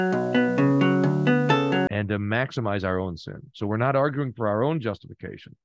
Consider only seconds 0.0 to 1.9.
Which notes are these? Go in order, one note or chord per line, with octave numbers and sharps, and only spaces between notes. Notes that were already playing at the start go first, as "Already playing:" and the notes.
Already playing: F#3
B1
B3
C#3
F#3
D2
B3
C#3 A4
F#3